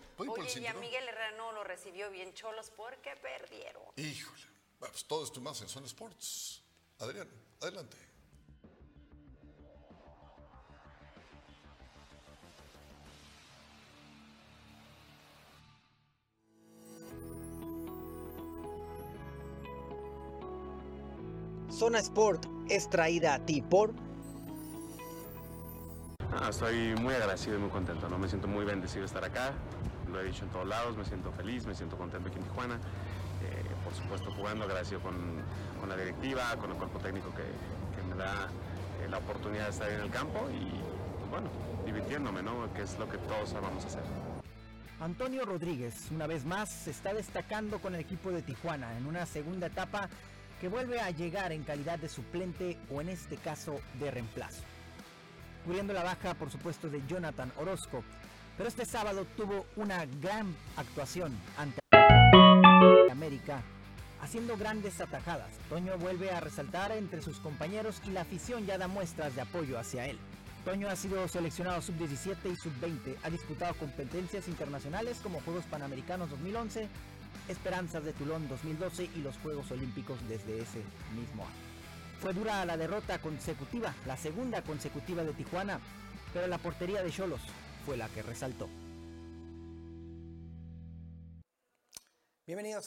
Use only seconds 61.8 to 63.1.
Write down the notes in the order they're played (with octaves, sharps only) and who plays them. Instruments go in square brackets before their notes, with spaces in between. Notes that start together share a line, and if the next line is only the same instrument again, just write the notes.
[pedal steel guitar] G#4 E5
[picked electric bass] A#1 [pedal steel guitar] F#5
[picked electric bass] F#3 [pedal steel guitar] D#5 B5 C#6
[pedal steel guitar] A5 D6
F#4 A4 C#5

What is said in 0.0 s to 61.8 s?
Puede ir por el Oye, y a. Miguel Herrera no lo recibió bien Cholos porque perdieron. Híjole. Bueno, pues todo esto y más en Zona Sports. Adrián, adelante. Zona Sport es traída a ti por Ah, estoy muy agradecido y muy contento, ¿no? Me siento muy bendecido de estar acá, lo he dicho en todos lados, me siento feliz, me siento contento aquí en Tijuana. Eh, por supuesto jugando, agradecido con, con la directiva, con el cuerpo técnico que, me da eh, la oportunidad de estar en el campo y, pues bueno, divirtiéndome, ¿no? Que es lo que todos vamos a hacer. Antonio Rodríguez, una vez más, se está destacando con el equipo de Tijuana en una segunda etapa que vuelve a llegar en calidad de suplente o en este caso de reemplazo. Cubriendo la baja, por supuesto, de Jonathan Orozco, pero este sábado tuvo una gran actuación ante